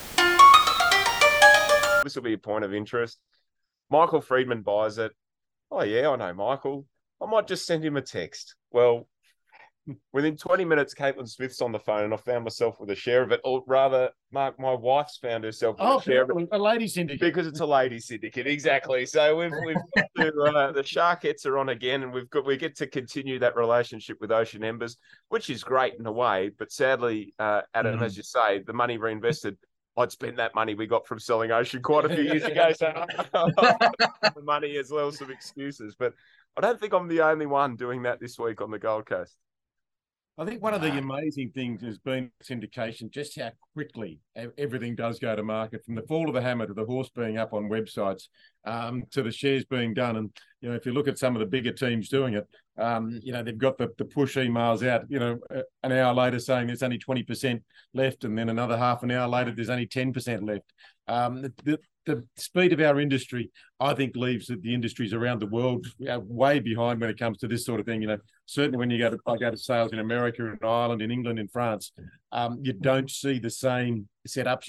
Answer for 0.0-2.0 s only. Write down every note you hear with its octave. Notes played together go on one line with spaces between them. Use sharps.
F4
C#6
D#6
E6
F5
G4
A#5
D5
G#5
D#5
D5
F6